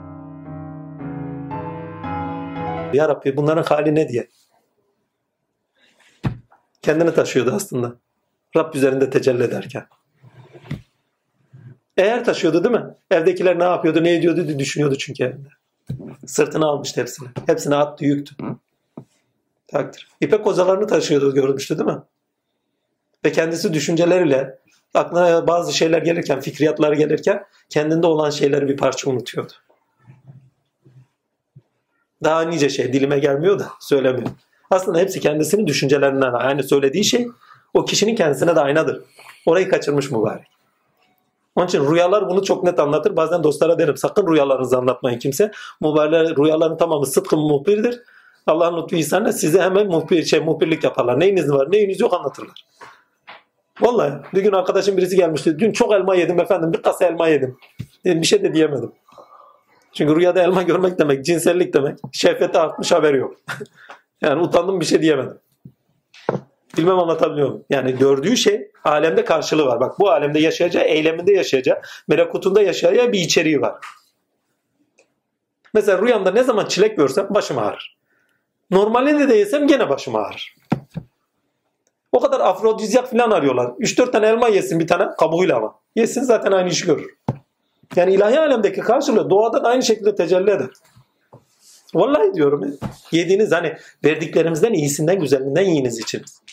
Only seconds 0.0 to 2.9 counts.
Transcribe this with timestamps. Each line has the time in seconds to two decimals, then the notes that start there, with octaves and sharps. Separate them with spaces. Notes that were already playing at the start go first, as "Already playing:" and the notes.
Already playing: F#2 D#3
0.45 F#2 D#3
0.99 E2 C#3 E3
1.51 G#2 E3 A5
2.03 F#2 E3 G#5
2.56 G#2 E3 G#5
2.67 F#5
2.77 E5